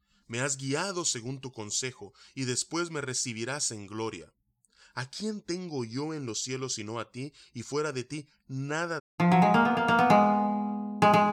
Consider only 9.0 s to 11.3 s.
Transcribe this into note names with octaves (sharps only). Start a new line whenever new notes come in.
F3
F#3
G#3
A#3
B3
A#3
A#3
B3
G#3
G#3
G#3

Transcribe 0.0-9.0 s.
Me has guiado según tu consejo, y después me recibirás en gloria. ¿A quién tengo yo en los cielos sino a ti, y fuera de ti nada